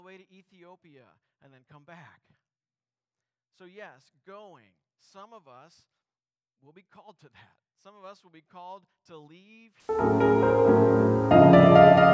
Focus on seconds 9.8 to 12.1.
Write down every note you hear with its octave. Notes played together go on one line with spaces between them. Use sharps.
A4
A2 F#3 A3 C#4 G#4 A#4
G#4 A#4
A#4 C5
A2 F#3 A3 C#4
G1 F2 C#3 F3 D#5 F5
D5 E5
D#5 F5
D#5 F5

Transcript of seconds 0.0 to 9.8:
way to Ethiopia and then come back. So, yes, going. Some of us will be called to that. Some of us will be called to leave